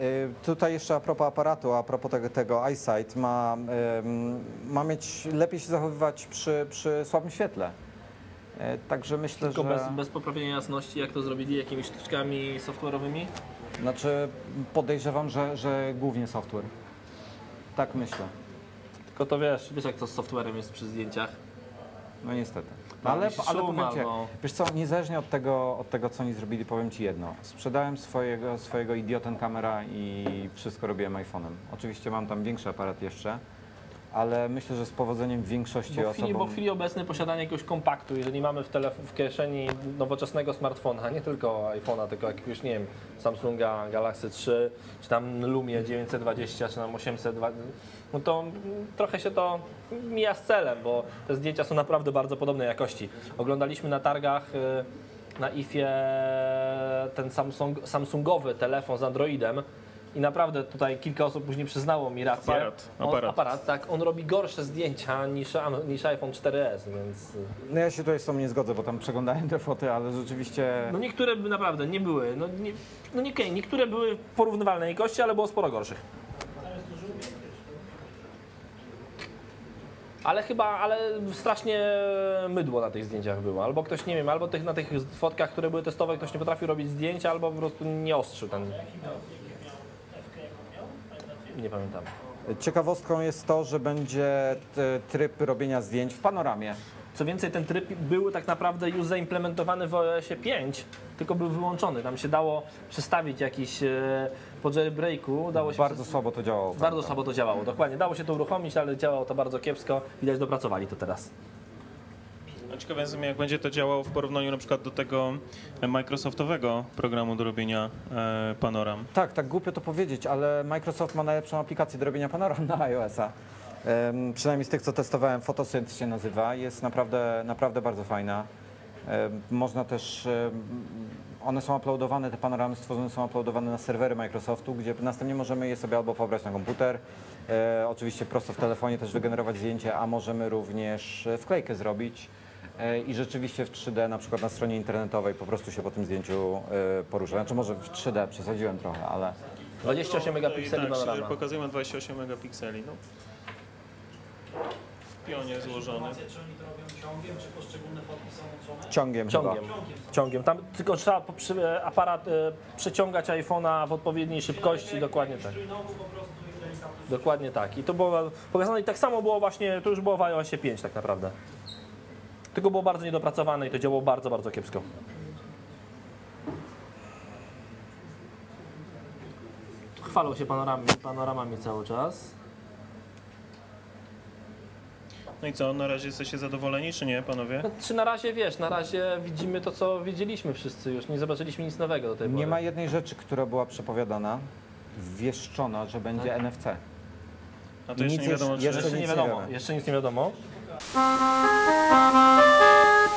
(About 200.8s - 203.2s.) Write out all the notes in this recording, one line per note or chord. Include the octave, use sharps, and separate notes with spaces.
C4
C4
G#4
D#4
C4
C4
D5
G#4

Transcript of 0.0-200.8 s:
E, tutaj jeszcze a propos aparatu, a propos tego, tego EyeSight, ma, ma mieć lepiej się zachowywać przy, przy słabym świetle. E, także myślę, Tylko że... bez, bez poprawienia jasności, jak to zrobili jakimiś sztuczkami software'owymi? Znaczy podejrzewam, że, że głównie software. Tak myślę. Tylko to wiesz, wiesz jak to z software'em jest przy zdjęciach. No niestety. Tam ale, ale powiem ci, albo- wiesz co, niezależnie od tego, od tego, co oni zrobili, powiem Ci jedno. Sprzedałem swojego, swojego idioten kamera i wszystko robiłem iPhone'em. Oczywiście mam tam większy aparat jeszcze, ale myślę, że z powodzeniem większości Bo w, chwili, bo osobom... w chwili obecnej posiadanie jakiegoś kompaktu, jeżeli mamy w, w kieszeni nowoczesnego smartfona, nie tylko iPhone'a, tylko jakiegoś, nie wiem, Samsunga Galaxy 3, czy tam Lumie 920, czy tam 820, no to trochę się to mija z celem, bo te zdjęcia są naprawdę bardzo podobnej jakości. Oglądaliśmy na targach y, na IFie ten Samsung, Samsungowy telefon z Androidem i naprawdę tutaj kilka osób później przyznało mi rację. Aparat, On, aparat. aparat, tak, on robi gorsze zdjęcia niż, niż iPhone 4S, więc... y, No ja się tutaj z Tobą nie zgodzę, bo tam przeglądałem te foty, ale rzeczywiście... No niektóre by naprawdę nie były, no, nie, no nie, niektóre były porównywalnej jakości, ale było sporo gorszych. Ale chyba, ale strasznie mydło na tych zdjęciach było. Albo ktoś, nie wiem, albo tych, na tych fotkach, które były testowe, ktoś nie potrafił robić zdjęcia, albo po prostu nie ostrzył ten... Nie pamiętam. Ciekawostką jest to, że będzie tryb robienia zdjęć w panoramie. Co więcej, ten tryb był tak naprawdę już zaimplementowany w OS 5, tylko był wyłączony. Tam się dało przestawić jakiś e, po jailbreaku, dało się Bardzo słabo to działało. Bardzo słabo to działało, dokładnie. Dało się to uruchomić, ale działało to bardzo kiepsko. Widać, dopracowali to teraz. A ciekawe jestem, jak będzie to działało w porównaniu na przykład do tego Microsoftowego programu do robienia e, panoram. Tak, tak głupio to powiedzieć, ale Microsoft ma najlepszą aplikację do robienia panoram na iOS-a. Przynajmniej z tych, co testowałem, Photosynth się nazywa. Jest naprawdę, naprawdę bardzo fajna. Można też, one są uploadowane, te panoramy stworzone są uploadowane na serwery Microsoftu, gdzie następnie możemy je sobie albo pobrać na komputer, e, oczywiście prosto w telefonie też wygenerować zdjęcie, a możemy również e, wklejkę zrobić e, i rzeczywiście w 3D, na przykład na stronie internetowej po prostu się po tym zdjęciu e, porusza. Znaczy może w 3D, przesadziłem trochę, ale... 28 megapikseli tak, panorama. pokazujemy 28 megapikseli. No. W pionie złożony. Czy oni to robią ciągiem, czy poszczególne fotki są łączone? Ciągiem, Ciągiem. chyba. Ciągiem. Tam tylko trzeba e, aparat e, przeciągać iPhone'a w odpowiedniej szybkości, dokładnie tak. Trójnogu po prostu i delikatnie. Dokładnie tak. I to było pokazane i tak samo było właśnie, to już było w iOSie 5 tak naprawdę. Tylko było bardzo niedopracowane i to działało bardzo, bardzo kiepsko. Chwalą się panoramami, panoramami cały czas. No i co, na razie jesteście zadowoleni, czy nie, panowie? No, czy na razie wiesz, na razie widzimy to, co wiedzieliśmy wszyscy już. Nie zobaczyliśmy nic nowego do tej pory. Nie ma jednej rzeczy, która była przepowiadana, wieszczona, że będzie NFC. A to jeszcze Nic nie wiadomo, czy... jeszcze- Jeszcze nie nic nie wiadomo. wiemy. Jeszcze nic nie wiadomo.